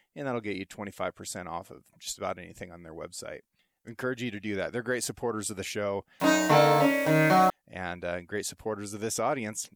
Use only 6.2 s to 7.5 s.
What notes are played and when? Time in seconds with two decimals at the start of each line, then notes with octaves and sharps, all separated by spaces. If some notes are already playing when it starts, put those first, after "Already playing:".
6.21 F#2 D#4
6.49 D3 A#3 A4
6.80 C#4
7.06 D#3
7.30 F#3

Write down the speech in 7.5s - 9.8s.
and uh, great supporters of this audience.